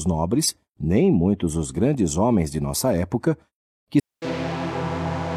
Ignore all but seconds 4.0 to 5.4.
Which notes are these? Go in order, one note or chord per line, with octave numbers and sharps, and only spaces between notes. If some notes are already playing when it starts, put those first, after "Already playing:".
F2 C3 E3